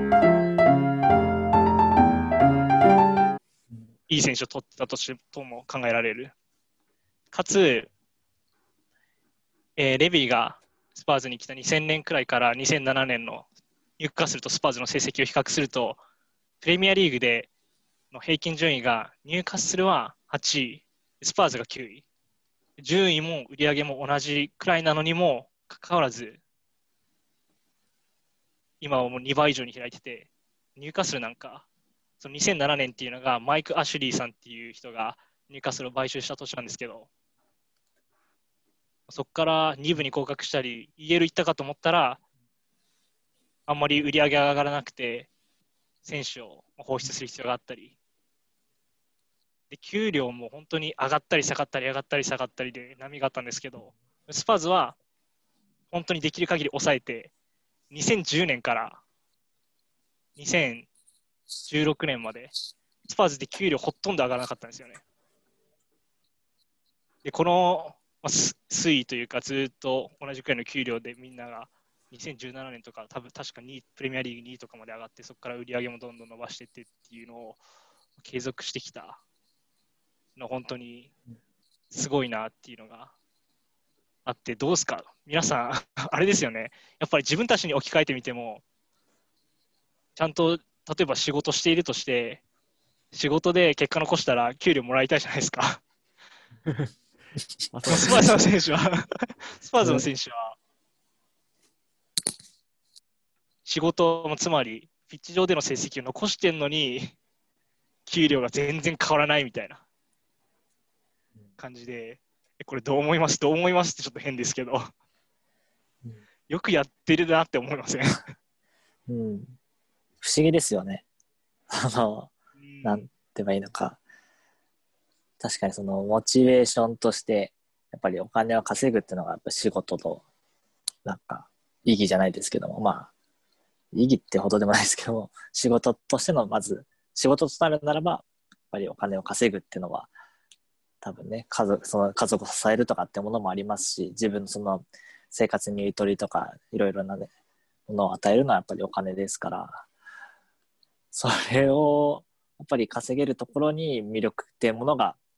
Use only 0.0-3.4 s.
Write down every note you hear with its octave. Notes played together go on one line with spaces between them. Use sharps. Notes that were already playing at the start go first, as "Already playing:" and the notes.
Already playing: C#2
F5
F3 E5
E5
C#3 F5
G5
F1 F5
F1 A5
A#5
A5
A5
E2 G5
E5
C#3 F5
G5
G3 F5
G5
A5
G5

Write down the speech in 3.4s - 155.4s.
いい選手を取ったとしても考えられる。かつ、えーレビーが スパーズに来た2000年くらいから2007年の ニューカッスルとスパーズの成績を比較すると、プレミアリーグで の平均順位がニューカッスルは8位、スパーズが9位。順位も売り上げも同じくらいなのにもかかわらず、今はもう2倍以上に開いてて、ニューカッスルなんか、その2007年っていうのがマイク・アシュリーさんっていう人が ニューカッスルを買収した年なんですけど、そこから2部に降格したり、EL 行ったかと思ったら、あんまり売り上げが上がらなくて、選手を放出する必要があったり、で給料も本当に上がったり下がったり上がったり下がったりで波があったんですけど、スパーズは本当にできる限り抑えて、2010年から 2016年まで、ス パーズで給料ほとんど上がらなかったんですよね。で、この、まあ、推移というか、ずっと同じくらいの給料でみんなが 2017年とか、多分確かにプレミアリーグ2位とかまで上がって、そこから売り上げもどんどん伸ばしていってっていうのを 継続してきたの、本当にすごいなっていうのがあって、どうですか？皆さん、あれですよね。やっぱり自分たちに置き換えてみても、ちゃんと例えば仕事しているとして、仕事で結果残したら給料もらいたいじゃないですか。まあスパーズの選手は、スパーズの選手は、仕事もつまり、ピッチ上での成績を残してんのに、給料が全然変わらないみたいな感じで、えこれどう思います？どう思います？ってちょっと変ですけどうん、よくやってるなって思いません？うん。不思議ですよね。あの、なんて言えばいいのか。確かにそのモチベーションとして、やっぱりお金を稼ぐっていうのがやっぱ仕事と、なんか、意義じゃないですけども、まあ、意義ってほどでもないですけども、仕事としての、まず、仕事となるならば、やっぱりお金を稼ぐっていうのは、多分ね、家族、その家族を支えるとかってものもありますし、自分のその生活にゆとりとか、いろいろなね、ものを与えるのはやっぱりお金ですから、それをやっぱり稼げるところに魅力っていうものが